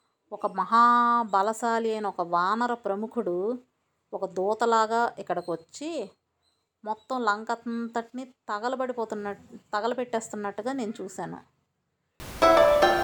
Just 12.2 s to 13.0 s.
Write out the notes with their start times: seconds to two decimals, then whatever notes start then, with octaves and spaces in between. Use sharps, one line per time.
12.42 E4 E5 F#5
12.57 D5
12.82 F4 G5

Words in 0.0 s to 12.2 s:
ఒక మహాబలశాలి అయిన ఒక వానర ప్రముఖుడు ఒక దూతలాగా ఇక్కడికి వచ్చి మొత్తం లంక అంతటిని తగలబడిపోతున్నట్టు తగలబెట్టేస్తున్నట్టుగా నేను చూశాను.